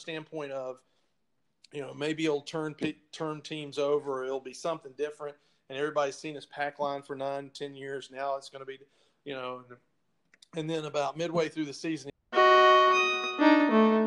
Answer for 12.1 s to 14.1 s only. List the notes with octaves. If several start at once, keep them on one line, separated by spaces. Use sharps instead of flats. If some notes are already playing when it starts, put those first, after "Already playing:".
F#4 D#5
D#6
D4 D#4
A3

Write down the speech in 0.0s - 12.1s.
standpoint of you know maybe it'll turn turn teams over, it'll be something different, and everybody's seen this pack line for nine, ten years now. It's going to be you know and then about midway through the season,